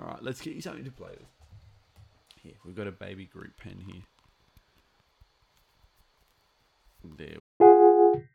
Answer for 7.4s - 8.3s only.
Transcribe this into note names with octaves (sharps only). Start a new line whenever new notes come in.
F4 G#4 F#5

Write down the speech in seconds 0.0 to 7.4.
right. Let's get you something to play with. Here, we've got a baby group pen here. There